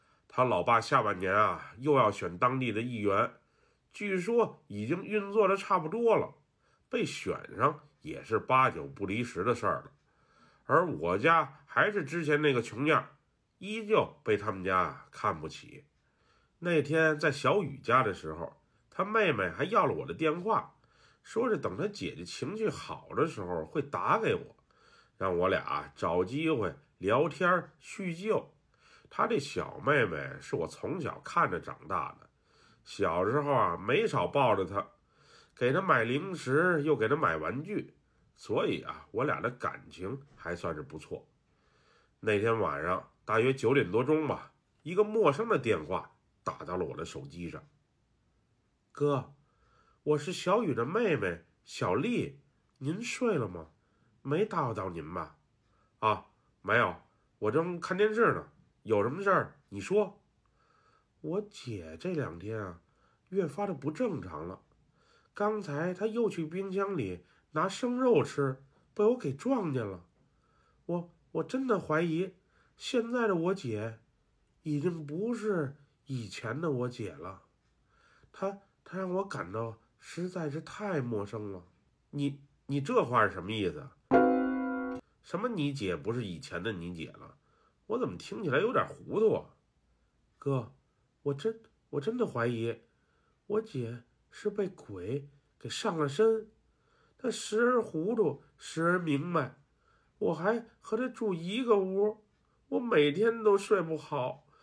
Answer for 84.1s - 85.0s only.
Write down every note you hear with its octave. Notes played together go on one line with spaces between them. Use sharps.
C4 D#4 F#4 B4 F5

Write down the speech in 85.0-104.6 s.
什么你姐不是以前的你姐了？我怎么听起来有点糊涂啊？哥，我真我真的怀疑，我姐是被鬼给上了身。她时而糊涂，时而明白。我还和她住一个屋，我每天都睡不好。